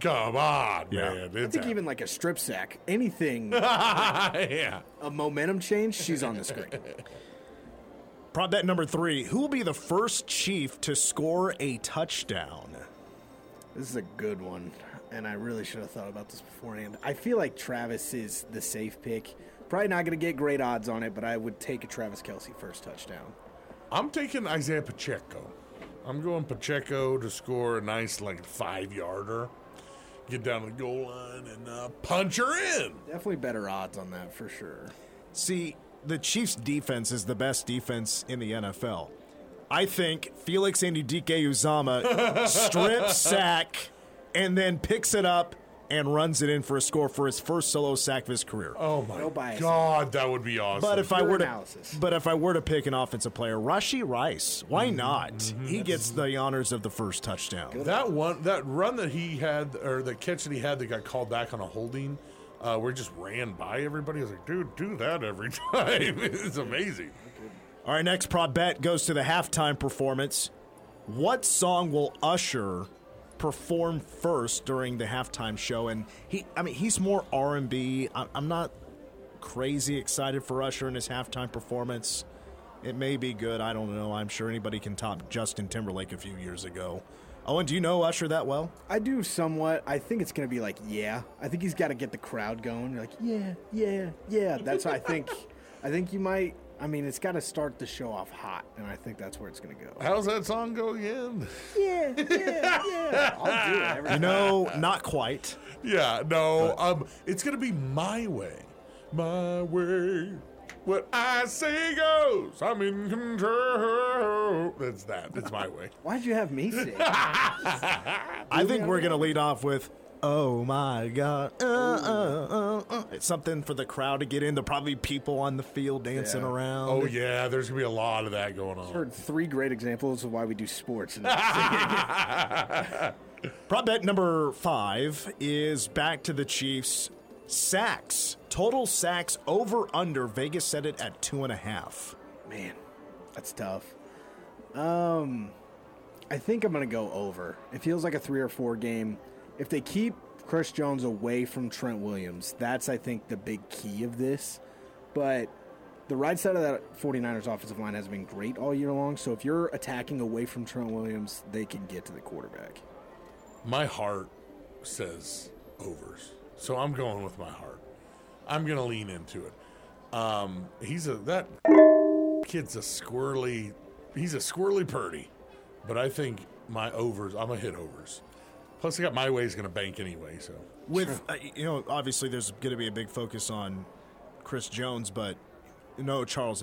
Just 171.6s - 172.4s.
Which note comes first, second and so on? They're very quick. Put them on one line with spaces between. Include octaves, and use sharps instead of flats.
E5 D#4 G4 F#4 D#5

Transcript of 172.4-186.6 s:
kid's a squirrely. He's a squirrely Purdy, but I think my overs. I'm gonna hit overs. Plus, I got my way is gonna bank anyway. So With uh, you know, obviously there's going to be a big focus on Chris Jones, but no Charles